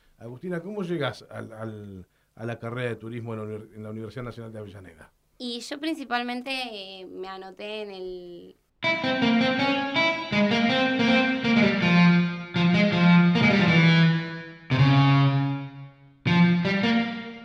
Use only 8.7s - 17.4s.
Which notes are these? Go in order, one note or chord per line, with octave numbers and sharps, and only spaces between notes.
E4
C4
A#3
C4
C#4
E4
G#3
A#3
C4
A#3
C4
A#3
G#3
G3
F3
F3
G#3
F3
A#3
G#3
G3
F3
E3
C3
C#3
F3
G3
A#3